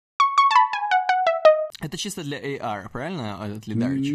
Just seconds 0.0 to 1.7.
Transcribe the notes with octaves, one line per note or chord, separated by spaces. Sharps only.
C#6
C#6
A5
B5
G#5
F#5
F#5
E5
D#5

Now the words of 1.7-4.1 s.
Это чисто для AR, правильно, этот лидарчик?